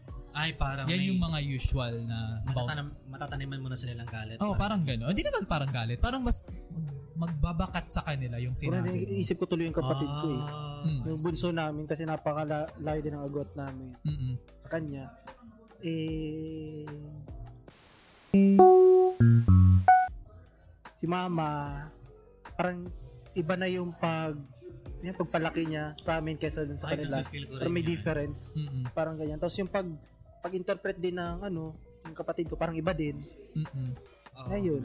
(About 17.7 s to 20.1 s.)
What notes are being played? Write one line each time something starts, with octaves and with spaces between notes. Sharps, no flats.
G3
F#4
A#2
F#2
F#5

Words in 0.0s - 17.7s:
Ay, parang Yan may yung mga usual na matatanam, matataniman mo na sila ng galit. Oh, parang gano'n. Hindi naman parang galit. Parang mas mag- magbabakat sa kanila yung Parang sinabi. mo. isip ko tuloy yung kapatid ko eh. Ah, Mm. Yung bunso namin kasi napakalayo din ang agot namin Mm-mm. sa kanya. Eh,